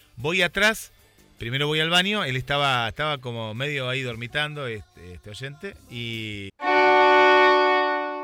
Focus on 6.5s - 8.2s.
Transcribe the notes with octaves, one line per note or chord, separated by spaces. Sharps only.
D4 F#4